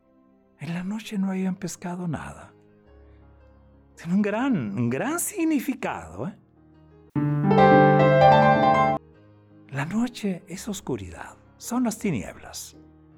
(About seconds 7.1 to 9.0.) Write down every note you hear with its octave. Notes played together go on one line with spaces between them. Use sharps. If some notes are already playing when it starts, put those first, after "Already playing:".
D3
G3
A4
G4 C5
D3
D3 C5 E5
D5 G5
A3 A5
G5 C6
D3
G5 C6
C6